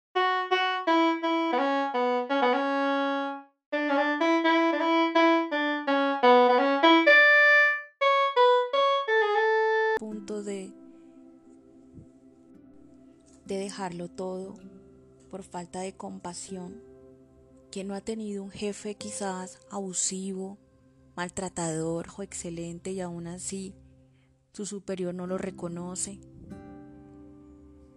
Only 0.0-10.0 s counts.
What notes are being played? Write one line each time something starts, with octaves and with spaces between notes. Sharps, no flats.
F#4
F#4
E4
E4
B3
C#4
B3
C#4
B3
C#4
D4
C#4
D4
E4
E4
D4
E4
E4
D4
C#4
B3
B3
C#4
E4
D5
C#5
B4
C#5
A4
G#4
A4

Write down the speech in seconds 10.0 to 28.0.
punto de, de dejarlo todo por falta de compasión, que no ha tenido un jefe quizás abusivo, maltratador o excelente y aún así su superior no lo reconoce.